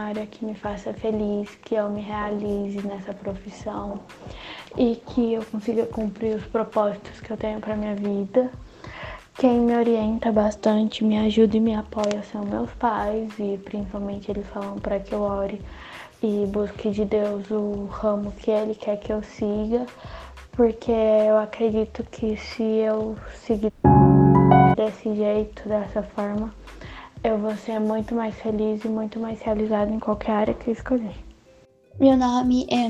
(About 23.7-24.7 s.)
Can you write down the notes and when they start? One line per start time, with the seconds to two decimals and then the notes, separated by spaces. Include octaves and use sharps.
23.84 C#2 C#3 F#3 G#5
24.35 B5
24.51 F#5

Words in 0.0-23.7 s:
área que me faça feliz, que eu me realize nessa profissão e que eu consiga cumprir os propósitos que eu tenho para minha vida. Quem me orienta bastante, me ajuda e me apoia são meus pais e principalmente eles falam para que eu ore e busque de Deus o ramo que ele quer que eu siga, porque eu acredito que se eu seguir